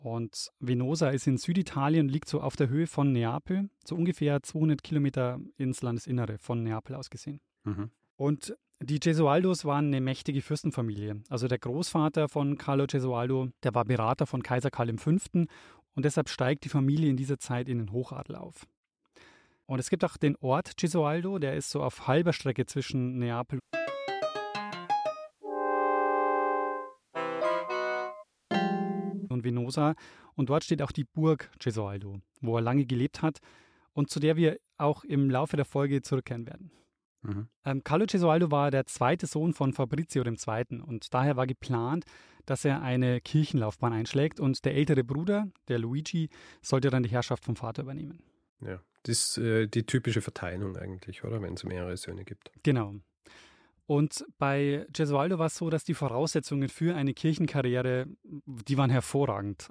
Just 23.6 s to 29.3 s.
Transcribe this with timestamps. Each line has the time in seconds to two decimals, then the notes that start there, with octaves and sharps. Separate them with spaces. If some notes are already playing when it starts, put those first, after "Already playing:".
23.73 E4
23.87 C#5
24.08 G4
24.22 D#5
24.35 G#4
24.55 G#3
24.72 F3
24.90 G#5
25.05 D#5
25.44 D4 G4 G#4 C5
27.15 C3 E3
27.41 E3 F3 D#5 C6
27.68 F#3 B3 F#4
28.51 F3 G3 G#3 F4 G4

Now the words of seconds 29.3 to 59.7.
und Venosa. Und dort steht auch die Burg Gesualdo, wo er lange gelebt hat und zu der wir auch im Laufe der Folge zurückkehren werden. Mhm. Ähm, Carlo Gesualdo war der zweite Sohn von Fabrizio II. und daher war geplant, dass er eine Kirchenlaufbahn einschlägt und der ältere Bruder, der Luigi, sollte dann die Herrschaft vom Vater übernehmen. Ja, das ist äh, die typische Verteilung eigentlich, oder? Wenn es mehrere Söhne gibt. Genau. Und bei Gesualdo war es so, dass die Voraussetzungen für eine Kirchenkarriere, die waren hervorragend.